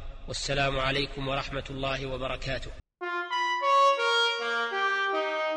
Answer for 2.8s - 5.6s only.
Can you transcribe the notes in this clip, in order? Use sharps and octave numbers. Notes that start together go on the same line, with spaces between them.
F4
B5
C#5
A#4
A#3
G4
D#4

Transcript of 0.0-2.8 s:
والسلام عليكم ورحمة الله وبركاته.